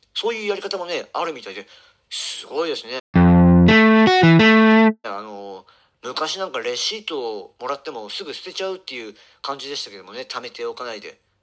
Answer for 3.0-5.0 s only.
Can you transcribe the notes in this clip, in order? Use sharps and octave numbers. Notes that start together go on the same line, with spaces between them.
F2
A3
F#4
E3
A3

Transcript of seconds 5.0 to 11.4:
あの、昔なんかレシートをもらってもすぐ捨てちゃうっていう感じでしたけどもね、貯めておかないで。